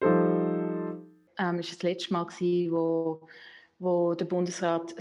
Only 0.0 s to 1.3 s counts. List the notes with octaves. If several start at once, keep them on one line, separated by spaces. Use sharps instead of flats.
F3 G3 D#4 A4 C5